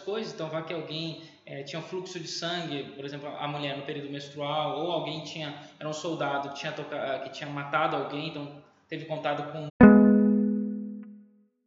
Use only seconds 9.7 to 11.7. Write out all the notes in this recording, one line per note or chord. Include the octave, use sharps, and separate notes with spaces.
G#3 B3